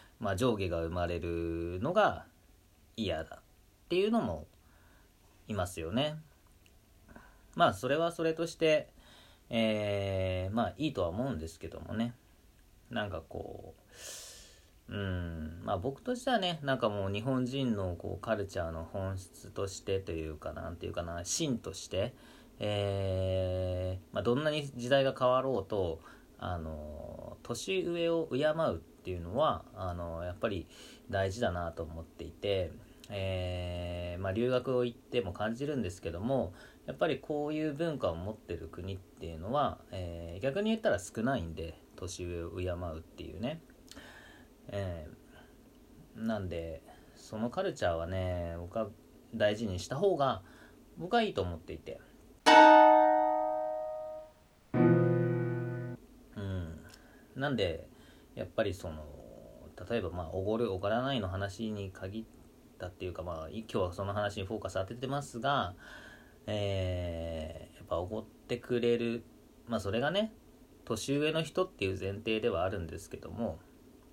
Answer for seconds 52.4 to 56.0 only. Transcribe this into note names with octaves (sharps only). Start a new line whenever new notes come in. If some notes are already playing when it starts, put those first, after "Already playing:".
D#4 F#5 A5
B2 E3 F3 B3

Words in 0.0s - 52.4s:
まあ上下が生まれるのが嫌だっていうのもいますよね。まあそれはそれとしてえー、まあいいとは思うんですけどもね。なんかこううん。まあ僕としてはねなんかもう日本人のこうカルチャーの本質としてというかなんていうかな芯としてえー、まあ、どんなに時代が変わろうとあの年上を敬うっていうのはあのやっぱり大事だなと思っていて、えー、まあ、留学を行っても感じるんですけどもやっぱりこういう文化を持ってる国っていうのは、えー、逆に言ったら少ないんで年上を敬うっていうね、えー、なんでそのカルチャーはね僕は大事にした方が僕はいいと思っていて。